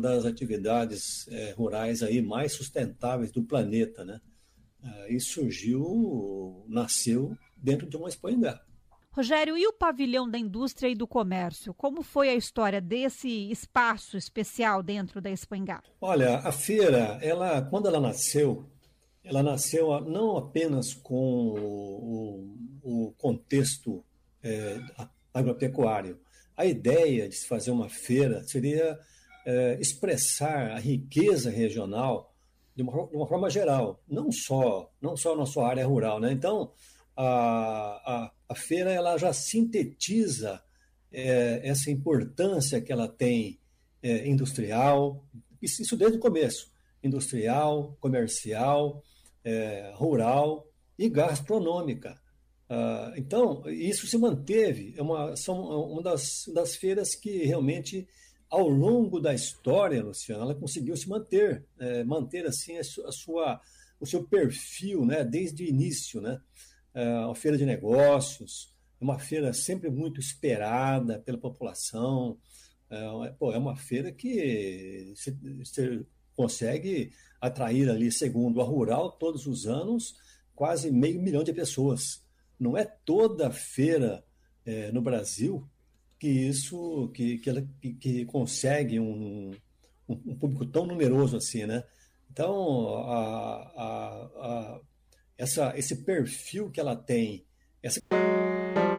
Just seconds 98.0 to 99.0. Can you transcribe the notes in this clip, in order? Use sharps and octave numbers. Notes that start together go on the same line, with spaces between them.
F#3 G#3
F3 G3